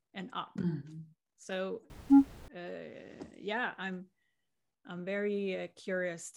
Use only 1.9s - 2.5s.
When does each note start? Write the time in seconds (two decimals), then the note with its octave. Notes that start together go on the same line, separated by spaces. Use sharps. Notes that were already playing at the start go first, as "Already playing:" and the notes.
2.10 C#4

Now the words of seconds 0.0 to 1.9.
and up. Mm-hmm. So